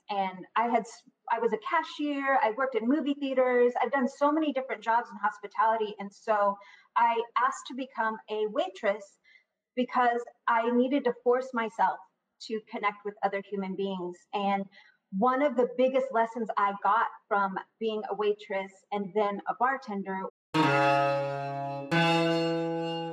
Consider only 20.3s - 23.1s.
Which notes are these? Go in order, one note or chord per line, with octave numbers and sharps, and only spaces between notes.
D#3
C#3
E3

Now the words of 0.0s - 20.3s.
And I had, I was a cashier. I worked in movie theaters. I've done so many different jobs in hospitality. And so I asked to become a waitress because I needed to force myself to connect with other human beings. And one of the biggest lessons I got from being a waitress and then a bartender